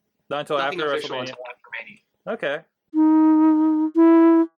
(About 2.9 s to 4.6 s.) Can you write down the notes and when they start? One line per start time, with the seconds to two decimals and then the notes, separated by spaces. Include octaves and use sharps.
2.94 D#4
3.96 E4